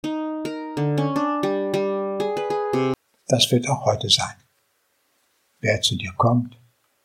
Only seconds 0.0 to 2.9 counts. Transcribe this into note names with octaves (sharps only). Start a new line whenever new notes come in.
D#4
A#4
D3
C#4
D4
G3
G3
G#4
B4
G#4
C3